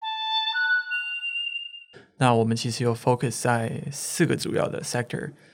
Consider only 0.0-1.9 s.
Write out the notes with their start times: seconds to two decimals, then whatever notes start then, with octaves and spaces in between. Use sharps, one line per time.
0.02 A5
0.54 F#6
0.91 F7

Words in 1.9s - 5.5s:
那我们其实有 focus 在四个主要的 sector。